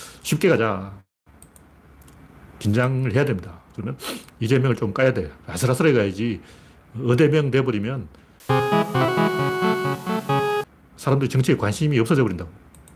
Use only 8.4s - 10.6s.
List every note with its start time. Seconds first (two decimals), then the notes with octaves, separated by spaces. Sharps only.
8.49 C3 G#4
8.72 E3 G#3
8.95 C3 F#4
9.01 E4
9.08 F#4
9.17 E3 G#3
9.39 C#3
9.62 F#3 A3
9.85 C#3
10.06 F#3 A3
10.29 C#3 G#4